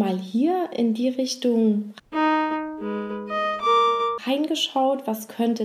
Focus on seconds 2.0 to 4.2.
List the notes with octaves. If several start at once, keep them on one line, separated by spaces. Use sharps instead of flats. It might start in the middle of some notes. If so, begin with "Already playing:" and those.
D#4
G#3 B4
D#5
A#4 D6